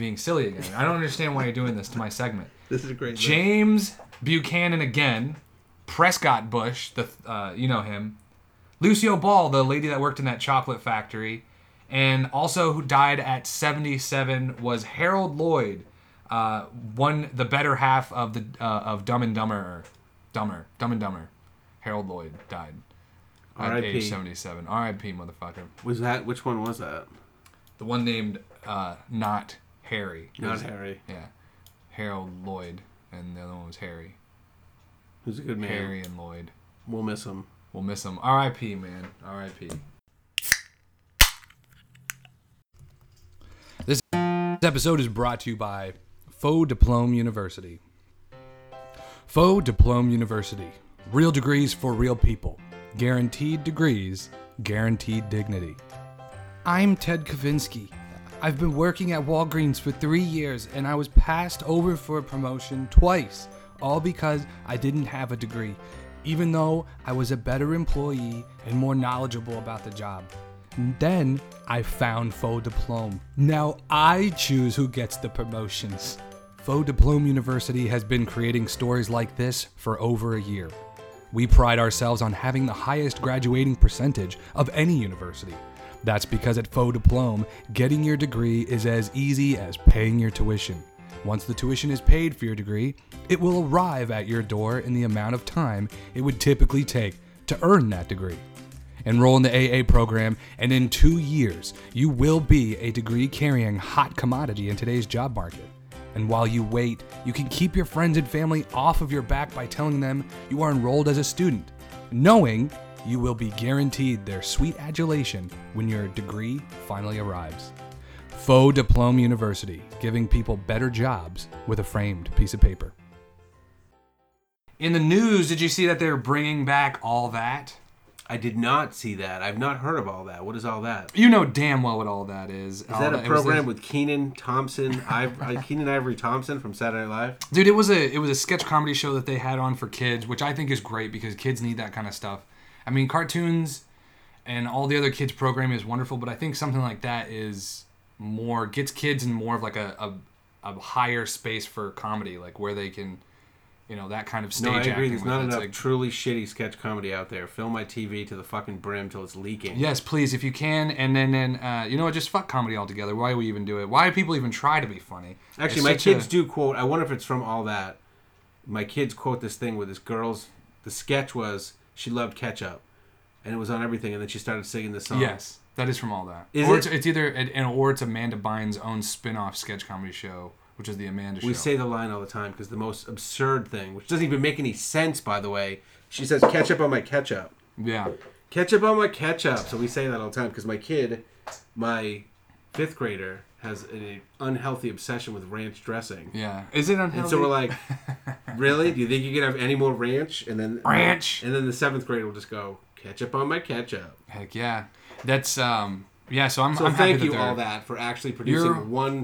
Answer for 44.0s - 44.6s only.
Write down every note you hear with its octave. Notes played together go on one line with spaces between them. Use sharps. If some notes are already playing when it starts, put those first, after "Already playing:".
F3